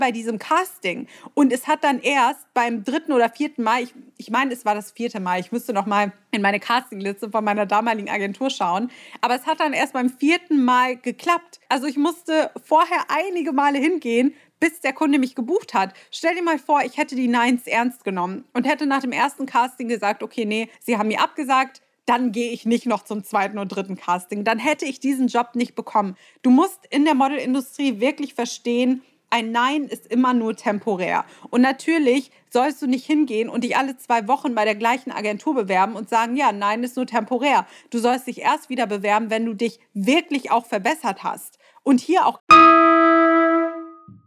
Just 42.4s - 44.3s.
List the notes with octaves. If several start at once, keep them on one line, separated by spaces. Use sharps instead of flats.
E4 D#6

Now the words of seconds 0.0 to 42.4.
bei diesem Casting und es hat dann erst beim dritten oder vierten Mal, ich, ich meine, es war das vierte Mal, ich müsste noch mal in meine Castingliste von meiner damaligen Agentur schauen, aber es hat dann erst beim vierten Mal geklappt. Also ich musste vorher einige Male hingehen, bis der Kunde mich gebucht hat. Stell dir mal vor, ich hätte die Nines ernst genommen und hätte nach dem ersten Casting gesagt, okay, nee, sie haben mir abgesagt, dann gehe ich nicht noch zum zweiten und dritten Casting. Dann hätte ich diesen Job nicht bekommen. Du musst in der Modelindustrie wirklich verstehen, ein Nein ist immer nur temporär. Und natürlich sollst du nicht hingehen und dich alle zwei Wochen bei der gleichen Agentur bewerben und sagen, ja, Nein ist nur temporär. Du sollst dich erst wieder bewerben, wenn du dich wirklich auch verbessert hast. Und hier auch